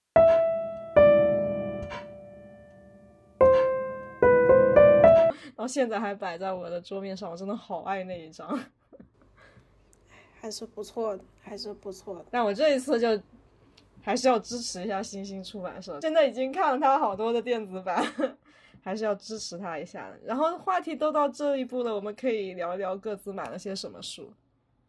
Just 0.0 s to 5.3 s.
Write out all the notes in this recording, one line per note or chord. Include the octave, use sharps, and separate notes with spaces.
E5
D5
C5
B4
C5
D5
E5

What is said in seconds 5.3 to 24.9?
到现在还摆在我的桌面上，我真的好爱那一张，还是不错的，还是不错的。但我这一次就还是要支持一下星星出版社，现在已经看了他好多的电子版。还是要支持他一下的。然后话题都到这一步了，我们可以聊一聊各自买了些什么书。